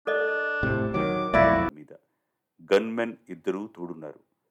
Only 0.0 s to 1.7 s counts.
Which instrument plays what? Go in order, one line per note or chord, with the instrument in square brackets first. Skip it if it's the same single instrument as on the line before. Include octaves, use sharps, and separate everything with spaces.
[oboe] D4 [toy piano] A4 D5 D#5
[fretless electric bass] A2 C3
[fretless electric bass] D#3 F#3 [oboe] D6
[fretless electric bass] B1 F2 [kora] E4 D5 [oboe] F#4 [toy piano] E5 F5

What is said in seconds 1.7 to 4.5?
మీద. గన్మెన్ ఇద్దరూ తోడున్నారు.